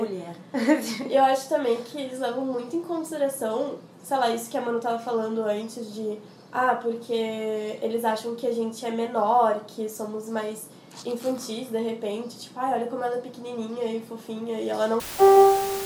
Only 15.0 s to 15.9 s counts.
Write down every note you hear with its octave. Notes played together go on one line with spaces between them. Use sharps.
G4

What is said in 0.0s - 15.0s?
mulher. eu acho também que eles levam muito em consideração, sei lá, isso que a Manu tava falando antes de, ah, porque eles acham que a gente é menor, que somos mais infantis de repente, tipo, ai, olha como ela é pequenininha e fofinha e ela não